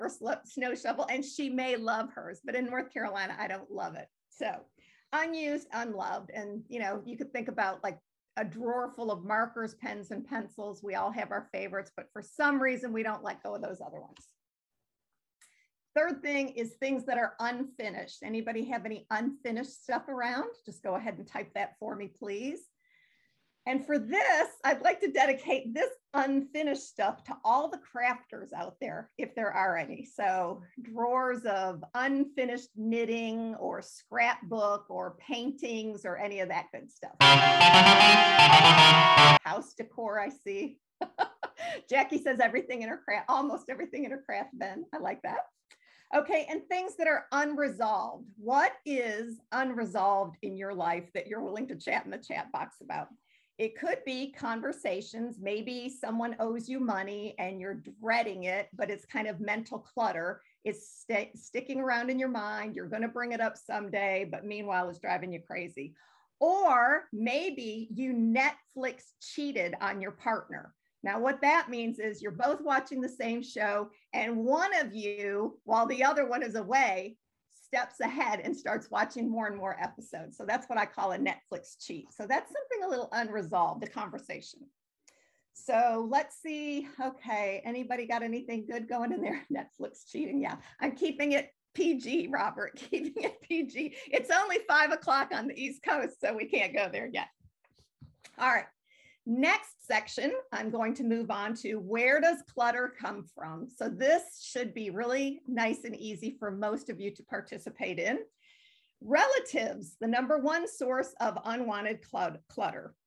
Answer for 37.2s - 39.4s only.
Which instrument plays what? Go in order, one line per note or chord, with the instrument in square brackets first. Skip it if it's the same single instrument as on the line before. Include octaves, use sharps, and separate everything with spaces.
[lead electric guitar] C#3 [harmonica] F4 G4
[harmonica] F4 G4
[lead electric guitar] F3
F#3
G3
G#3
D3
[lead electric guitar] D#3 [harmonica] F#4 G#4
[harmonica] G4 A4
[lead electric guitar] E3
[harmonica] D#4 F4
[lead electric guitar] D#3 [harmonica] E4 F#4
[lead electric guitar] D3